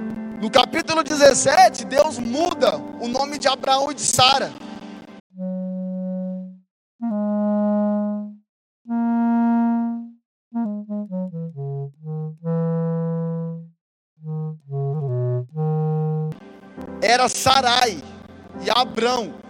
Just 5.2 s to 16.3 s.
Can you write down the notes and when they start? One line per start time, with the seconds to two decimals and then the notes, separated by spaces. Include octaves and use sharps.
5.33 F#3
7.02 A#3
7.11 G#3
8.88 A#3
10.55 A#3
10.65 G#3
10.87 G#3
11.10 F#3
11.32 E3
11.53 C#3
11.98 D#3
12.42 E3
14.19 D#3
14.64 C#3
14.94 D#3
15.01 C#3
15.08 B2
15.53 D#3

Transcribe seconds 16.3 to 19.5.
era Sarai e Abrão.